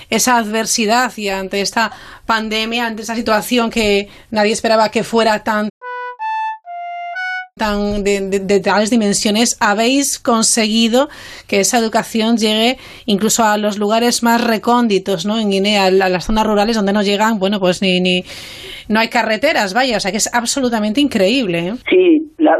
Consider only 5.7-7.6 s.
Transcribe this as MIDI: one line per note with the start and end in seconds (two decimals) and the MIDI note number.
5.82 6.10 71
6.20 6.53 81
6.67 7.10 77
7.15 7.40 78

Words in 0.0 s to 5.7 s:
esa adversidad y ante esta pandemia, ante esa situación que nadie esperaba que fuera tan,